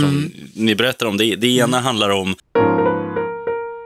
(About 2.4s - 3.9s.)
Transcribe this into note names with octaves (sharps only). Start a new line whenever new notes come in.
G#2 F3 A#3 C#4 A#4
A#4
B4
A#4
A#4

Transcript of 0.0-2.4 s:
Mm. ni berättar om. Det, det ena handlar om,